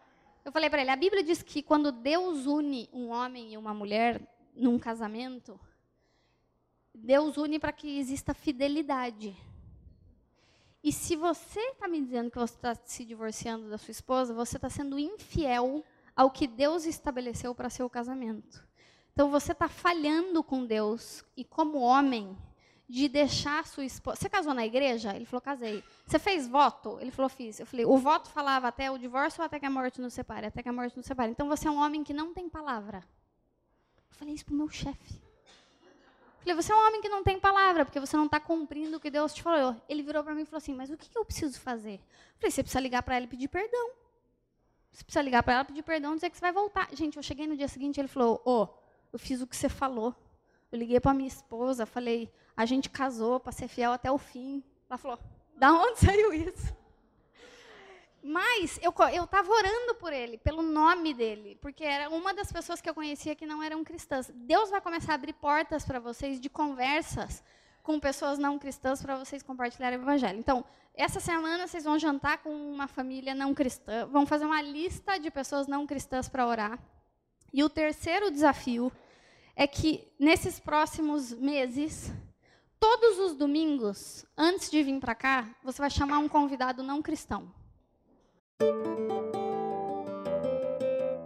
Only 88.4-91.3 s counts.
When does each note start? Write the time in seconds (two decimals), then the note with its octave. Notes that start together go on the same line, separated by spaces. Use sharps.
88.60 A3 A4 D5
88.79 G2
88.85 E4
88.97 A3
89.09 G4
89.15 G2
89.34 A3 G4
89.52 E3
89.70 G2
89.88 D4
90.07 G3
90.25 E2
90.44 C4
90.62 E2
90.80 C4
90.99 E2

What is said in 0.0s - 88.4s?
Eu falei para ele: a Bíblia diz que quando Deus une um homem e uma mulher num casamento, Deus une para que exista fidelidade. E se você está me dizendo que você está se divorciando da sua esposa, você está sendo infiel ao que Deus estabeleceu para seu casamento. Então você está falhando com Deus e como homem de deixar sua esposa. Você casou na igreja? Ele falou, casei. Você fez voto? Ele falou, fiz. Eu falei, o voto falava até o divórcio ou até que a morte nos separe? Até que a morte nos separe. Então você é um homem que não tem palavra. Eu falei isso para o meu chefe. Falei, você é um homem que não tem palavra, porque você não está cumprindo o que Deus te falou. Ele virou para mim e falou assim, mas o que, eu preciso fazer? falei, você precisa ligar para ela e pedir perdão. Você precisa ligar para ela, pedir perdão, dizer que você vai voltar. Gente, eu cheguei no dia seguinte, ele falou, ô, oh, eu fiz o que você falou. Eu liguei para minha esposa, falei, a gente casou para ser fiel até o fim. Ela falou, da onde saiu isso? Mas eu estava orando por ele, pelo nome dele, porque era uma das pessoas que eu conhecia que não eram cristãs. Deus vai começar a abrir portas para vocês de conversas com pessoas não cristãs para vocês compartilharem o evangelho. Então, essa semana vocês vão jantar com uma família não cristã, vão fazer uma lista de pessoas não cristãs para orar. E o terceiro desafio é que nesses próximos meses, todos os domingos, antes de vir para cá, você vai chamar um convidado não cristão.